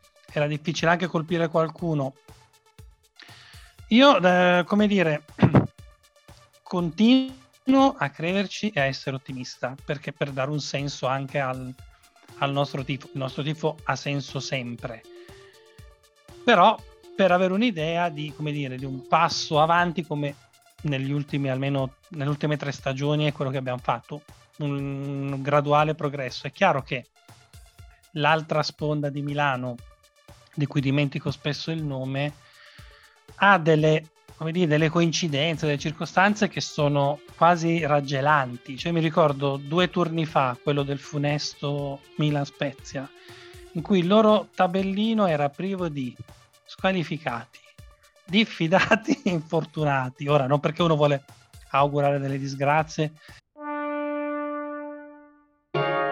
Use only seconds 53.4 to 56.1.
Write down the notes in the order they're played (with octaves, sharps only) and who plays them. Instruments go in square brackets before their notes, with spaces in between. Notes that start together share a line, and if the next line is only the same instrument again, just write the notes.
[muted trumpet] D4
[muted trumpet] D#4 [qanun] G#4 C#5 F5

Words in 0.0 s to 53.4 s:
era difficile anche colpire qualcuno. Io, eh, come dire, continuo a crederci e a essere ottimista, perché per dare un senso anche al, al nostro tifo. Il nostro tifo ha senso sempre. Però per avere un'idea di, come dire, di un passo avanti come negli ultimi, almeno nelle ultime tre stagioni, è quello che abbiamo fatto. Un, graduale progresso. È chiaro che l'altra sponda di Milano, di cui dimentico spesso il nome, ha delle, dire, delle coincidenze, delle circostanze che sono quasi raggelanti. Cioè, mi ricordo due turni fa, quello del funesto Milan Spezia, in cui il loro tabellino era privo di squalificati, diffidati e infortunati. Ora, non perché uno vuole augurare delle disgrazie,